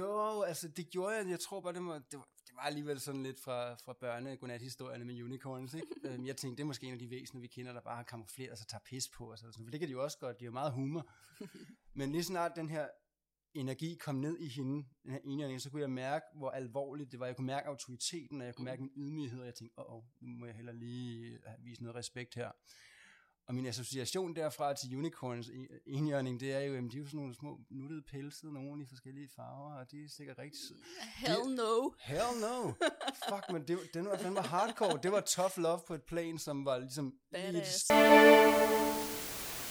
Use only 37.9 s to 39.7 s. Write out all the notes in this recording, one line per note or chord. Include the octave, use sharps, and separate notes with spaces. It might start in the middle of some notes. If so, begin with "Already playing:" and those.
Already playing: A3 D4 A4
D5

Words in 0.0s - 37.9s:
jo, altså det gjorde jeg. Jeg tror bare, det var, det var, var alligevel sådan lidt fra, fra børne godnat-historierne med unicorns, ikke? Øhm, jeg tænkte, det er måske en af de væsener, vi kender, der bare har kamufleret sig og tager pis på. Og sådan. For det kan de jo også godt, de har meget humor. Men lige snart den her energi kom ned i hende, den her enhjørning, så kunne jeg mærke, hvor alvorligt det var. Jeg kunne mærke autoriteten, og jeg kunne mærke min ydmyghed, og jeg tænkte, åh, oh, nu må jeg heller lige vise noget respekt her. Og min association derfra til unicorns enhjørning, det er jo, jamen, de er jo sådan nogle små nuttede pelsede, nogle i forskellige farver, og de er sikkert rigtig søde. Hell no. Hell no. Fuck, men det, den var fandme hardcore. Det var tough love på et plan, som var ligesom lige et Badass.